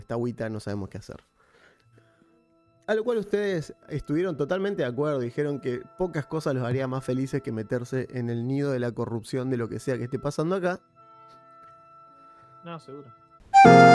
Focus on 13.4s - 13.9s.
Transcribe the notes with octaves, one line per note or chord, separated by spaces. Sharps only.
G5
C3 F3 A#3 F4 G#4 F5